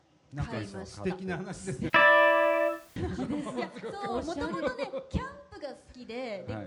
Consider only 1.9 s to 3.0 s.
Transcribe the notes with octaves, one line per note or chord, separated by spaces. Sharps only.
E4 D5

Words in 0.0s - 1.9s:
なんか素敵な話ですね。